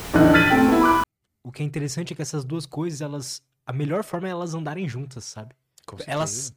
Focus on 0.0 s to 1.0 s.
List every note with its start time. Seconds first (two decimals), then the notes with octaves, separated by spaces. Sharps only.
0.14 A#1 E2 D3 D#4 F#6
0.34 F6 G#6 A6 B6 D#7 F#7
0.50 A3 C4 A4 G5
0.68 B3 E4
0.81 B5 D6 F#6